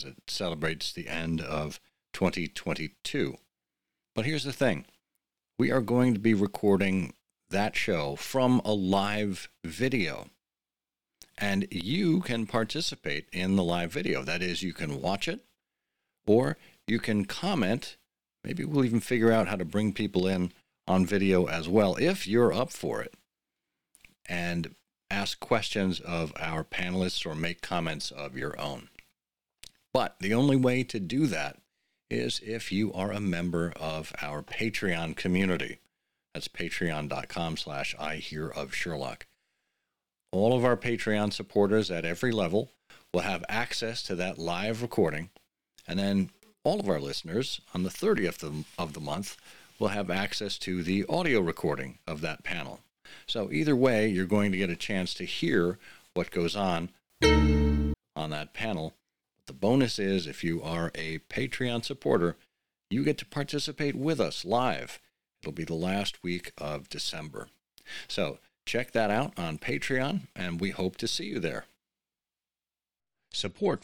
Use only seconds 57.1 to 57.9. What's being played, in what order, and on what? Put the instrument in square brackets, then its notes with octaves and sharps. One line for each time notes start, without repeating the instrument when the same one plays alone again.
[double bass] D2 [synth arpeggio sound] D#4 A4